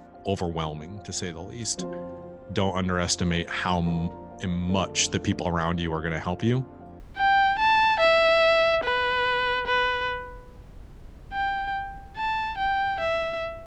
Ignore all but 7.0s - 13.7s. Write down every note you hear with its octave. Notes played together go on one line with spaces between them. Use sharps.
G5
A5
E5
B4
B4
G5
A5
G5
E5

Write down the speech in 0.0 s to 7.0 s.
overwhelming to say the least. Don't underestimate how much the people around you are going to help you.